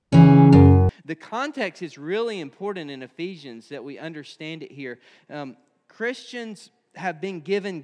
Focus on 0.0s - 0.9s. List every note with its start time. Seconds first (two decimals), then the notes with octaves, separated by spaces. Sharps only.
0.12 C#3 E3 C#4
0.53 F#2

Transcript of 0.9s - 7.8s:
The context is really important in Ephesians that we understand it here. Um, Christians have been given